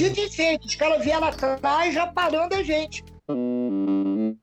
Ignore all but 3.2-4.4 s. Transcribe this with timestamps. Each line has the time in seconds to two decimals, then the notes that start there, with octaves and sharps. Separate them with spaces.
3.29 D3
3.34 B2
3.69 G2
3.87 G2
4.04 G2
4.16 A2